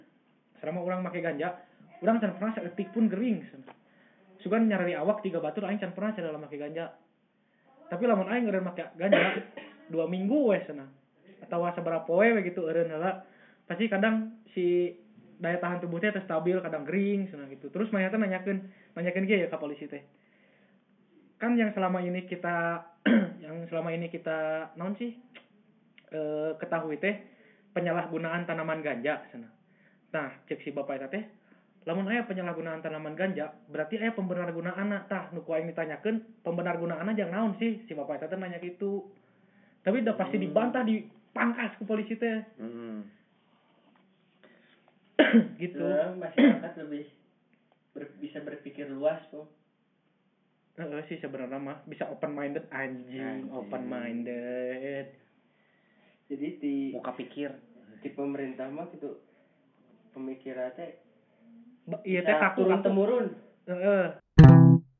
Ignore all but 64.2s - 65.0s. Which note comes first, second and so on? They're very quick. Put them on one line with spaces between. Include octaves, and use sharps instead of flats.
D#3 C3 E3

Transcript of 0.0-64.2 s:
Selama orang make ganja, orang can pernah saeutik pun gering. Sugan nyari awak tiga batur aing can pernah cara make ganja. Tapi lamun aing eureun make ganja dua minggu we cenah. Atau saberapa poe we gitu eureun heula. Pasti kadang si daya tahan tubuhnya teh stabil kadang kering senang gitu. Terus mayatnya nanyakin nanyakin dia ya ke polisi teh. Kan yang selama ini kita yang selama ini kita non sih eh ketahui teh penyalahgunaan tanaman ganja sana. Nah cek si bapak eta teh lamun aya penyalahgunaan tanaman ganja berarti aya pembenargunaan tah nu ku aing ditanyakeun pembenargunaan jangan naon sih? Si bapak eta teh nanya gitu. Tapi udah pasti Hmm. dibantah dipangkas ku polisi teh. Hmm. gitu masyarakat lebih ber- bisa berpikir luas tuh Heeh sih sebenarnya mah bisa open minded anjing, Anjing. open minded. jadi di Muka pikir. di pemerintah mah gitu pemikiran teh Iya teh turun temurun Heeh,